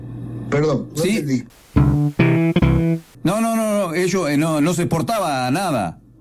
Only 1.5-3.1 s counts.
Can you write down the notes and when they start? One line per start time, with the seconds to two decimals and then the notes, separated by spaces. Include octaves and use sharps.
1.76 C2 D3
2.19 C3 E3
2.56 F3
2.61 C2 E3